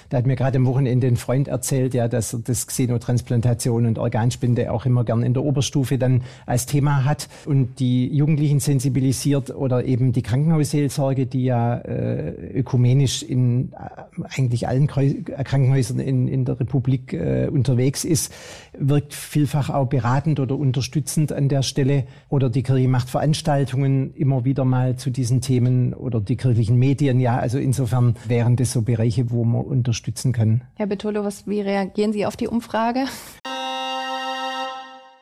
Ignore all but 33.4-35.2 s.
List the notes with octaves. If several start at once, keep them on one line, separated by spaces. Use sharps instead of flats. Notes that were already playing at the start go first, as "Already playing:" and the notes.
C4 A#5